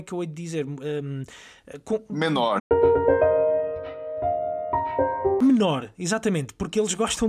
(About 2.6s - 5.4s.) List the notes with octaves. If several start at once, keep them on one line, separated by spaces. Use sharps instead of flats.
A#4
A#4
A#4
C5
D#5
F5
A#5
C5
G4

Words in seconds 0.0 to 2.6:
é que eu hei de dizer? Um, com, menor.